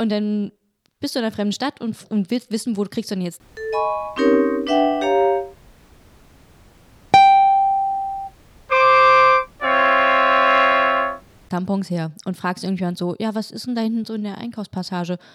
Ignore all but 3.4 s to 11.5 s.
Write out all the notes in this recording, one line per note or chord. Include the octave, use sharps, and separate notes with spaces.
A4
D#5 G#5 B5 C#6
C4 C#4 D#4 G4 A#4 C#5
D4 B4 E5 F#5 G5
G4 C#5 F5 A#5
G5
C5 D6
C4 F4 C#5 E5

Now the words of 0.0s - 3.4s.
Und dann bist du in einer fremden Stadt und, und willst wissen, wo kriegst du denn jetzt